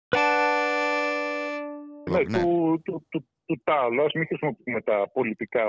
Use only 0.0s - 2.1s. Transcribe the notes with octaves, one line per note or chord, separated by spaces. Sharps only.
D4 B4 F#5 A5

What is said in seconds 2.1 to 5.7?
ναι, ναι, του, του, του, του Τάλο. Α μην χρησιμοποιούμε τα πολιτικά